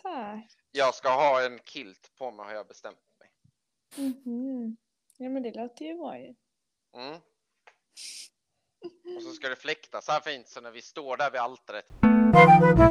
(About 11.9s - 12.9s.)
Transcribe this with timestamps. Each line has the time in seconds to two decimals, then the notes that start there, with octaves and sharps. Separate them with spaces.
12.03 A3 B3
12.33 D#3 F3 B4 F5 C6
12.46 G5
12.60 B4
12.76 B1 A2 E4